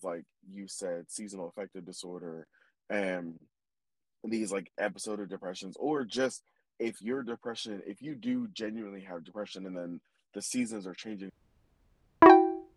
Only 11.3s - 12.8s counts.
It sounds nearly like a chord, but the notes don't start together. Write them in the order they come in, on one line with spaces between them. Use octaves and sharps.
E4 F#4 G5